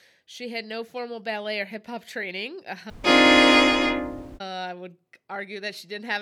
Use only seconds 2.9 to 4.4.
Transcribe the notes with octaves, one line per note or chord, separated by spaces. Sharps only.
C4 D4 D#4 F4 G#4 A#4